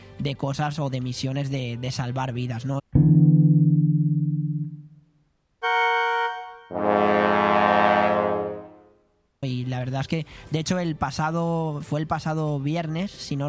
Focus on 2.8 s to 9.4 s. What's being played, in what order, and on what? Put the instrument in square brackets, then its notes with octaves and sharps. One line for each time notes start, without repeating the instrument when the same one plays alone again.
[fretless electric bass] D3 E3 B3
[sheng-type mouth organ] A#4 F#5 C#6 G6
[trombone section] F2 G#2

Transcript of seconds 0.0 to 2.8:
de cosas o de misiones de, de salvar vidas, ¿no?